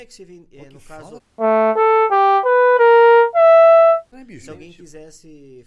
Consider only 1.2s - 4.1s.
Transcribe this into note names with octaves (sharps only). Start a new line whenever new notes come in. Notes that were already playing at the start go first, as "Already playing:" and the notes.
A3
A4
G4
B4
A#4
E5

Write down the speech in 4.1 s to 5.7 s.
né, bicho? se alguém tipo. quisesse